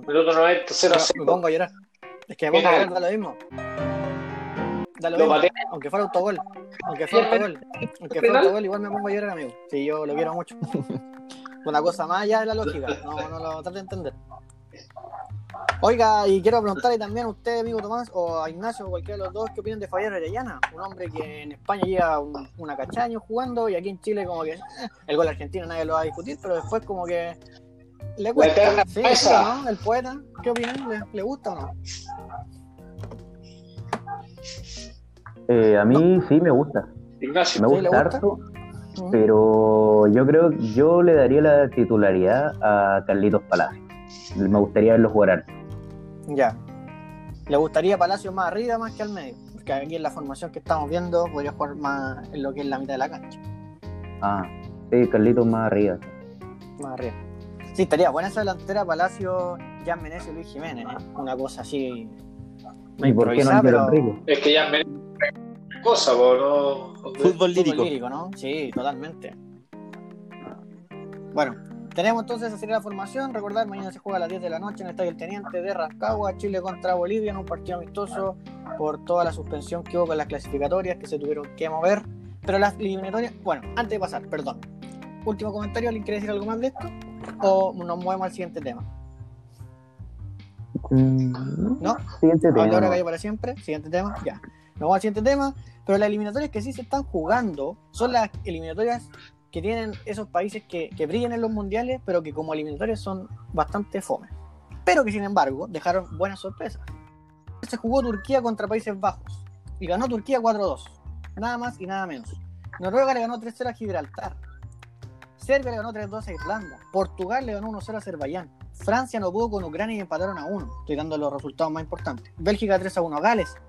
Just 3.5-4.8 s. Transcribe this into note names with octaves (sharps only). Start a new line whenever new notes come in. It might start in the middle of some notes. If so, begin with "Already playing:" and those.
Already playing: F2 C3
D#5
F2 C3 D#3 D5
C#5
G#4
E2 C#3 F3 G#3 C4 A#4